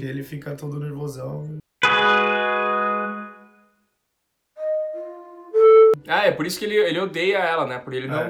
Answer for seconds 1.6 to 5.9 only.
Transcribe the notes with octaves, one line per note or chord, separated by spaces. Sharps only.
G#3 F#4 G#4 B4
D#5
F4
A4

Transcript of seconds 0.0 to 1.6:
Que ele fica todo nervosão.